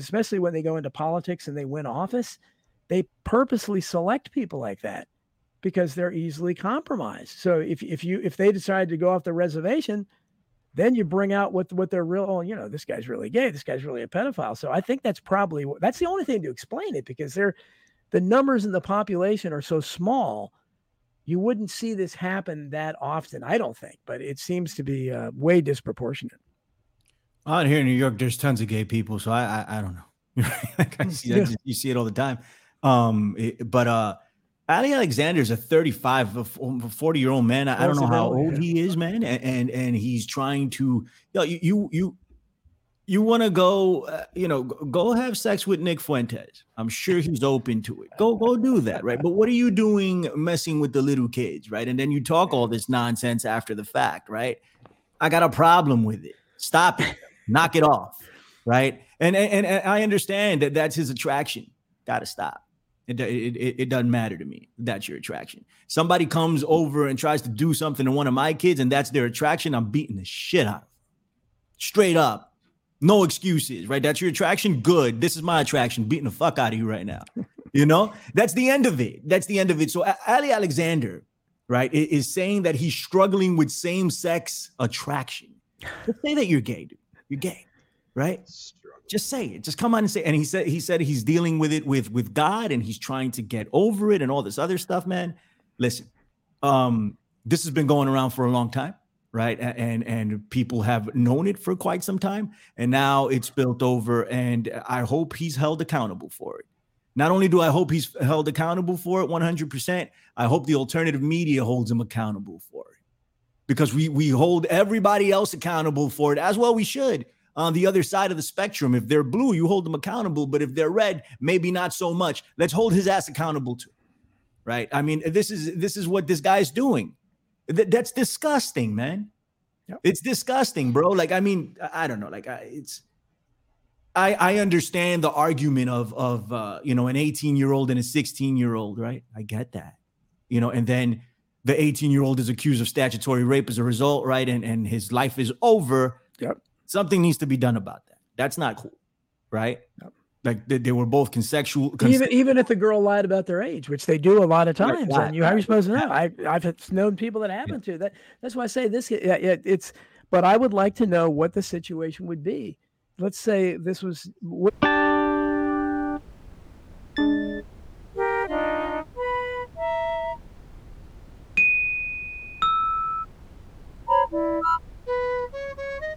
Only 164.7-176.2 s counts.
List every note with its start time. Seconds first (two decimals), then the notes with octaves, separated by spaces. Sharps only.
164.83 D4 G4 A5
167.17 G#3 D4 A6
168.16 G4 A#4
168.48 D4 D#4 F4 D#5
169.16 B4 B5
169.77 E5 A#5
171.57 D#7
172.62 E6
174.08 C5 C#5 A#5 B5
174.30 E4 D5
174.62 B5 E6 F6
175.06 B4
175.52 C#5
175.77 C#5
176.00 D#5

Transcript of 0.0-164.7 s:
especially when they go into politics and they win office they purposely select people like that because they're easily compromised. So if if you if they decide to go off the reservation, then you bring out what what they're real. Oh, you know, this guy's really gay. This guy's really a pedophile. So I think that's probably that's the only thing to explain it because they're the numbers in the population are so small. You wouldn't see this happen that often, I don't think, but it seems to be uh, way disproportionate. Out here in New York, there's tons of gay people, so I I, I don't know. like I see, yeah. you see it all the time. Um, it, but uh, Ali Alexander is a 35, a 40 year old man. I, I don't know how old he is, man. And, and, and he's trying to, you know, you, you, you want to go, uh, you know, go have sex with Nick Fuentes. I'm sure he's open to it. Go, go do that, right? But what are you doing messing with the little kids, right? And then you talk all this nonsense after the fact, right? I got a problem with it. Stop it. Knock it off, right? And, and and I understand that that's his attraction. Got to stop. It, it, it, doesn't matter to me. That's your attraction. Somebody comes over and tries to do something to one of my kids, and that's their attraction. I'm beating the shit out of them. Straight up. No excuses, right? That's your attraction. Good. This is my attraction. Beating the fuck out of you right now. you know, that's the end of it. That's the end of it. So Ali Alexander, right, is saying that he's struggling with same sex attraction. Just say that you're gay, dude. You're gay, right? Just say it. Just come on and say. It. And he said he said he's dealing with it with with God and he's trying to get over it and all this other stuff, man. Listen, um, this has been going around for a long time, right? And and people have known it for quite some time, and now it's built over. And I hope he's held accountable for it. Not only do I hope he's held accountable for it 100%, I hope the alternative media holds him accountable for it. Because we we hold everybody else accountable for it as well we should on the other side of the spectrum. If they're blue, you hold them accountable, but if they're red, maybe not so much. Let's hold his ass accountable too. Right? I mean, this is this is what this guy's doing. Th- that's disgusting, man. Yep. It's disgusting, bro. Like, I mean, I don't know. Like, I, it's. I, I understand the argument of of uh, you know an 18 year old and a 16 year old, right? I get that, you know, and then the 18 year old is accused of statutory rape as a result, right? And and his life is over. Yep. Something needs to be done about that. That's not cool, right? Yep. Like they, they, were both consensual. Cons- even even if the girl lied about their age, which they do a lot of times, and you how are you supposed to know? I I've known people that happen yeah. to that. That's why I say this. Yeah, it's. But I would like to know what the situation would be. Let's say this was. What